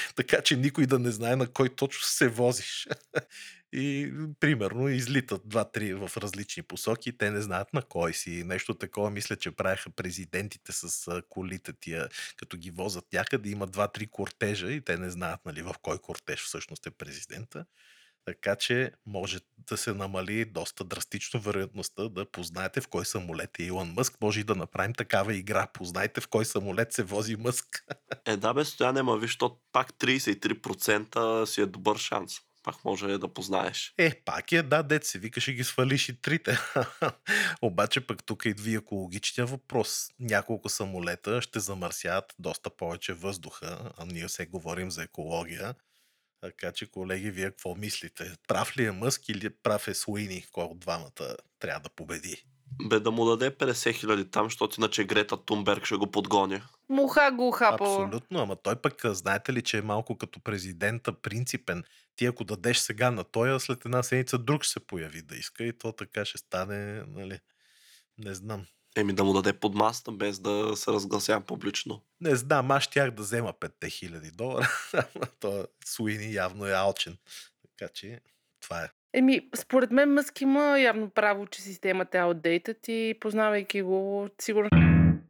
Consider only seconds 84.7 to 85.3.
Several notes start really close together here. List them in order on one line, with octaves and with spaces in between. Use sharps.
E2 D3 G2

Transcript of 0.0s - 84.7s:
така че никой да не знае на кой точно се возиш. И, примерно, излитат два-три в различни посоки, те не знаят на кой си. Нещо такова, мисля, че правяха президентите с колите тия, като ги возят някъде, има два-три кортежа и те не знаят, нали, в кой кортеж всъщност е президента. Така че може да се намали доста драстично вероятността да познаете в кой самолет е Илон Мъск. Може и да направим такава игра. Познайте в кой самолет се вози Мъск. Е, да, бе, стояне, ма виж, то пак 33% си е добър шанс. Пак може да познаеш. Е, пак е, да, дет се викаше ги свалиш и трите. Обаче пък тук идва и екологичния въпрос. Няколко самолета ще замърсяват доста повече въздуха, а ние се говорим за екология. Така че, колеги, вие какво мислите? Прав ли е Мъск или прав е Суини? Кой от двамата трябва да победи? Бе да му даде 50 хиляди там, защото иначе Грета Тунберг ще го подгоня. Муха го хапала. Абсолютно, ама той пък, знаете ли, че е малко като президента принципен. Ти ако дадеш сега на тоя, след една седмица друг ще се появи да иска и то така ще стане, нали, не знам. Еми да му даде под маста, без да се разгласявам публично. Не знам, аз щях да взема 5000 долара. Ама то Суини явно е алчен. Така че това е. Еми, според мен Мъск има явно право, че системата е outdated и познавайки го, сигурно